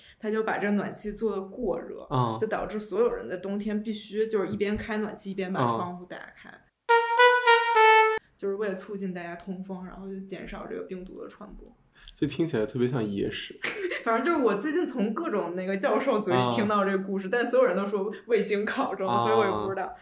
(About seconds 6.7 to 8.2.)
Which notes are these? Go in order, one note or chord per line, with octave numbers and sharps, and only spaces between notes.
A#4
B4
A#4
A4